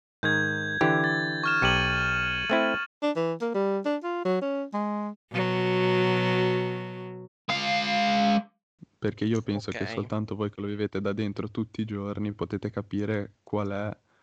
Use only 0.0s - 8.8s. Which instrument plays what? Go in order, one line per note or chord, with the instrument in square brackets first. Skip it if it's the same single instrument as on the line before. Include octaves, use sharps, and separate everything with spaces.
[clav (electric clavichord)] G#2 D#3 [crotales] G6 G#6
[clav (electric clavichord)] D3 E3 G4
[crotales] A6
C#6 F6 E7
[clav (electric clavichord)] B1 G4 [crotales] C#7 D#7 F#7
[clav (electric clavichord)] A3 C4 E4
[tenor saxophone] D4
E3
A#3
G3
D4
F4
F#3
C#4
G#3
[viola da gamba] B2 F#3
[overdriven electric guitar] G#3 F5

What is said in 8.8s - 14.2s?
perché io penso che soltanto voi che lo vivete da dentro tutti i giorni potete capire qual è